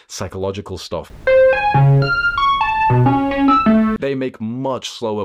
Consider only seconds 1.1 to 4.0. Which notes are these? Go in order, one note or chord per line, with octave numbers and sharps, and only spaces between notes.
C5
G#5
C#3
F6
C#6
A5
B2
C#4
C#4
E6
A3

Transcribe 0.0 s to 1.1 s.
psychological stuff,